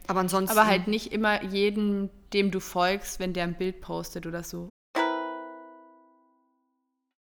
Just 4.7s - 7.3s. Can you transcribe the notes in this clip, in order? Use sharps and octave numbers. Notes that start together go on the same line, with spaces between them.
C4 E4 A#4 B4